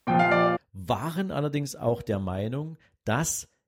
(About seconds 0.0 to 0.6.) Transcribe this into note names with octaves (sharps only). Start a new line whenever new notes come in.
A#2 F3 G5
F5
D5